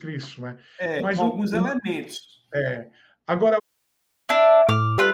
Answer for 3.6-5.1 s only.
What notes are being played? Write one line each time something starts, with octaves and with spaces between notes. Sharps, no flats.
D4 E4
A2 D6 F6
G3 A3 F4 B4